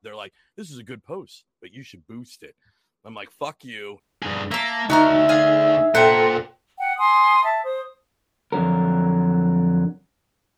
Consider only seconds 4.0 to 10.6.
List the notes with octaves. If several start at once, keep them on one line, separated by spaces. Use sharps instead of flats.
G2 G#4
A#3 E5 A5
D2 D#4 F#4 E5 A#5 F6
G#4 F5 G#5
A#2 D4 A4 C5 F#5 G5
F#5 G5
G#5 C6 D#6
E5 A5
C5 D#6
F2 D3 F#3 A#4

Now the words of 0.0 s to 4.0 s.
They're like, this is a good post, but you should boost it. I'm like, fuck you.